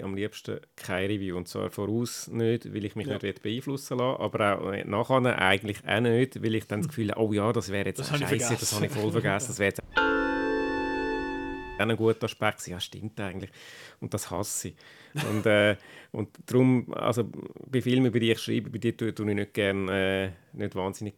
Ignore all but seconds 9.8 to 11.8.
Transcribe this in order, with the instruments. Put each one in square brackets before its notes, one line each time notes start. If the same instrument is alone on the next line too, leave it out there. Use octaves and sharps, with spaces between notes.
[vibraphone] C#4 E4 [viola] F#4 A5 [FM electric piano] A4 [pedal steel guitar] B4 C5 F6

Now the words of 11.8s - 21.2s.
auch ein guter Aspekt. Ja, stimmt eigentlich. Und das hasse ich. Und, äh, und darum, also bei Filmen, über die ich schreibe, bei denen tue ich nicht, gern, äh, nicht wahnsinnig